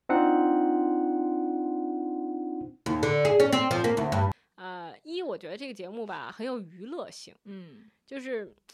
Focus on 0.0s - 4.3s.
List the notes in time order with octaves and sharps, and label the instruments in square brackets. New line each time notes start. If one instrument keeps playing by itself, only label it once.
[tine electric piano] C4 D4 D#4 F4 F#5
[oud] D#2
D3
G#4
C#4
C4
F3
A#3
D2
G2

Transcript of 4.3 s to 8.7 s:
呃，一，我觉得这个节目吧很有娱乐性，嗯就是